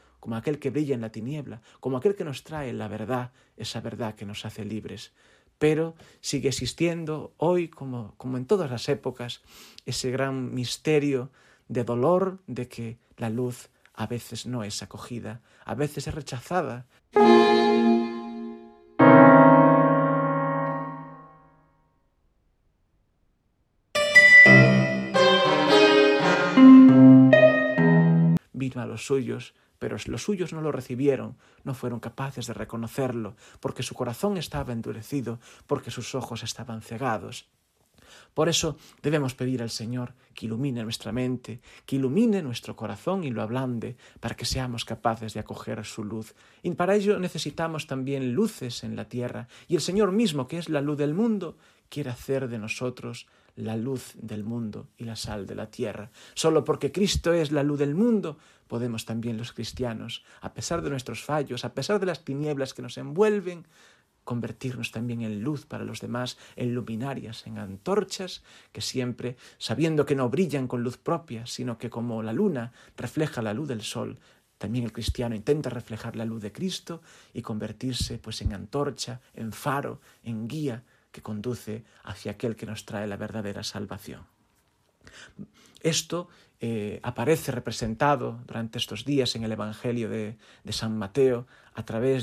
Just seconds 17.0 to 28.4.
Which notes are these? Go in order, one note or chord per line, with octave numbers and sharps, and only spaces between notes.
A#3 F4 G#4 G#5
D#3 E3 C4 C#4 D#4
D5
B5
C2
F#3 C5
D3
C#4 D#4 G#4
D3 F3 F#3
C4
C3
D#5
E2